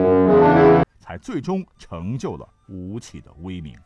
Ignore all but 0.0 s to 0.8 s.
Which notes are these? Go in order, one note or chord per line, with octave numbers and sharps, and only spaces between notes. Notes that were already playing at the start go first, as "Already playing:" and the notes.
Already playing: F#2
E2 C#3 E3 G#3
D4
E4